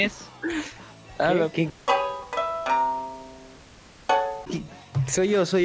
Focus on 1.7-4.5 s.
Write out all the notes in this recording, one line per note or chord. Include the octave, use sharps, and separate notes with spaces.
G4 G#4 B4 C#5
B4 E5
C3 A#5
G#4 A4 C#5 F#5